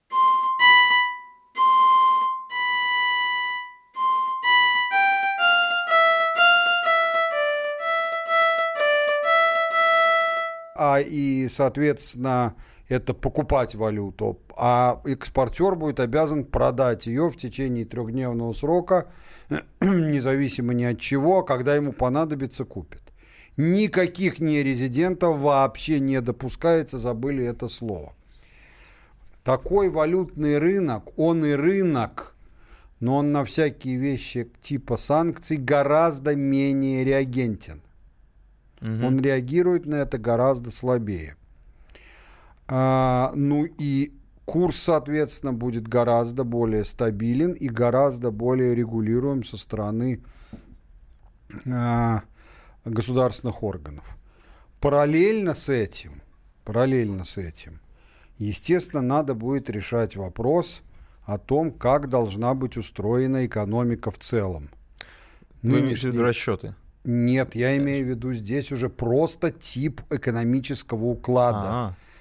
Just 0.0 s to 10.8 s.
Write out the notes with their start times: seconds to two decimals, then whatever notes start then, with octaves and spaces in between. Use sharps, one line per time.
0.12 C6
0.60 B5
1.56 C6
2.52 B5
3.96 C6
4.44 B5
4.92 G5
5.39 F5
5.88 E5
6.36 F5
6.84 E5
7.33 D5
7.81 E5
8.27 E5
8.76 D5
9.24 E5
9.72 E5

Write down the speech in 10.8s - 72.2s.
а и, соответственно, это покупать валюту. А экспортер будет обязан продать ее в течение трехдневного срока, независимо ни от чего, когда ему понадобится, купит. Никаких нерезидентов вообще не допускается, забыли это слово. Такой валютный рынок, он и рынок, но он на всякие вещи типа санкций гораздо менее реагентен. Он реагирует на это гораздо слабее. А, ну и курс, соответственно, будет гораздо более стабилен и гораздо более регулируем со стороны а, государственных органов. Параллельно с этим, параллельно с этим, естественно, надо будет решать вопрос о том, как должна быть устроена экономика в целом. Вы имеете в виду расчеты? Нет, я имею в виду здесь уже просто тип экономического уклада. А,